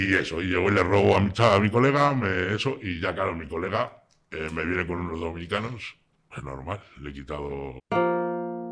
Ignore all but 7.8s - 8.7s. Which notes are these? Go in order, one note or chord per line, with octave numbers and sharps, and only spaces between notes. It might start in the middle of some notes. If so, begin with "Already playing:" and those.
F3 A#3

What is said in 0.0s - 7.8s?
Y eso, y yo le robo a mi, a mi colega, me, eso, y ya claro, mi colega eh, me viene con unos dominicanos, es normal, le he quitado